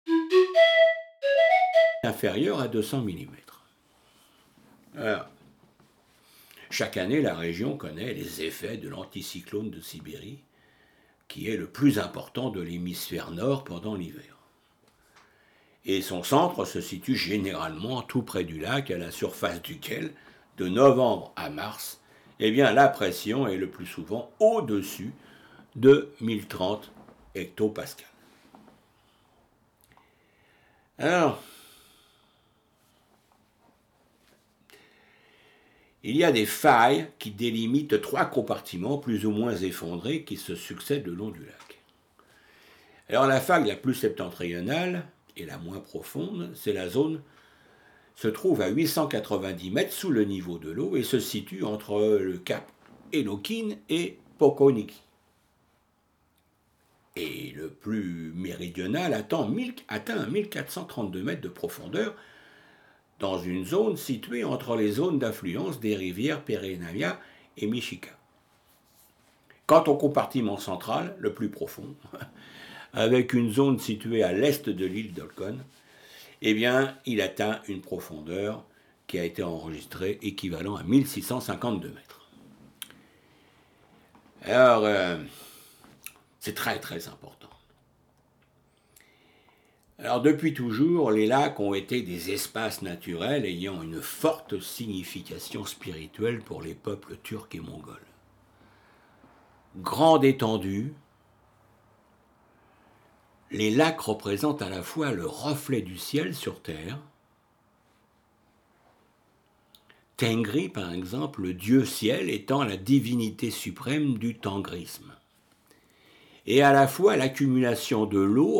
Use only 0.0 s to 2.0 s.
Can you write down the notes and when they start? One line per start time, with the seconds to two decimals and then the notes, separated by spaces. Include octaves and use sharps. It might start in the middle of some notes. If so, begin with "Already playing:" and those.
0.07 E4
0.30 F#4
0.55 E5
1.22 C#5
1.36 E5
1.49 F#5
1.73 E5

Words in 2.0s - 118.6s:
inférieur à 200 mm. chaque année, la région connaît les effets de l'anticyclone de Sibérie, qui est le plus important de l'hémisphère nord pendant l'hiver. Et son centre se situe généralement tout près du lac, à la surface duquel de novembre à mars, eh bien la pression est le plus souvent au-dessus de 1030 hectopascales. Alors, il y a des failles qui délimitent trois compartiments plus ou moins effondrés qui se succèdent le long du lac. Alors la faille la plus septentrionale et la moins profonde, c'est la zone se trouve à 890 mètres sous le niveau de l'eau et se situe entre le cap Elokin et Pokoniki. Et le plus méridional atteint, 1432 mètres de profondeur dans une zone située entre les zones d'influence des rivières Perenaya et Michika. Quant au compartiment central, le plus profond, avec une zone située à l'est de l'île d'Olkon, eh bien, il atteint une profondeur qui a été enregistrée équivalent à 1652 mètres. Alors, euh, c'est très très important. Alors depuis toujours, les lacs ont été des espaces naturels ayant une forte signification spirituelle pour les peuples turcs et mongols. Grande étendue, les lacs représentent à la fois le reflet du ciel sur Terre, Tengri, par exemple, le dieu ciel étant la divinité suprême du tangrisme. Et à la fois l'accumulation de l'eau